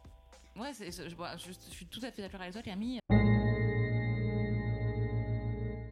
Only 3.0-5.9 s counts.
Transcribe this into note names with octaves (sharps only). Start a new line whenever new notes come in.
A#1 A2 G#3 A#6 C7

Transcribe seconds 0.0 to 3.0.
Ouais, je, suis tout à fait d'accord avec toi, Camille.